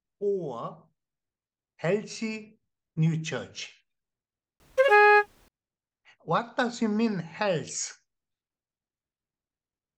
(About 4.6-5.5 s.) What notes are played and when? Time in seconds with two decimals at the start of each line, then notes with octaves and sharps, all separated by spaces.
4.77 C5
4.83 C#5
4.89 G#4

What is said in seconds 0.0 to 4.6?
or healthy new church.